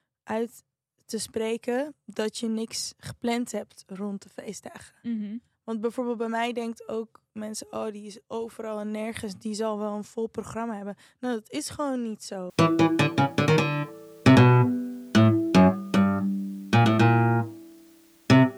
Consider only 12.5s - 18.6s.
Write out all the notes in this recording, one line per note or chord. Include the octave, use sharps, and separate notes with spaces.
E3
E3
D3
C#3
D3
D#3
D3
C3
B2
A2
F#2
G2
A#2
A2
A#2
C3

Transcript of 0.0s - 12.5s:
uit te spreken dat je niks gepland hebt rond de feestdagen. Mhm. Want bijvoorbeeld bij mij denkt ook mensen, oh, die is overal en nergens, die zal wel een vol programma hebben. Nou, dat is gewoon niet zo.